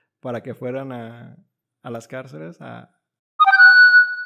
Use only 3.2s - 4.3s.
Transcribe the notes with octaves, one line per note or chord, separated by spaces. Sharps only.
D#6
G5
G6
F#6